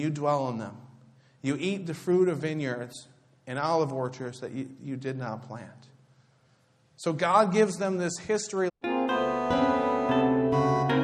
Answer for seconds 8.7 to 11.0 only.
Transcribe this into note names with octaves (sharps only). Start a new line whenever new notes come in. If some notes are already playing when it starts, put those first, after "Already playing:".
A#3 C4 F4 G#4
D2 A3 B3 C5
C4 C#4 B4
C3 A4
C#3 F#4 B5
C4 C#4 D#4 A#4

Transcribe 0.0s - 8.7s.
you dwell in them. You eat the fruit of vineyards and olive orchards that you, you did not plant. So God gives them this history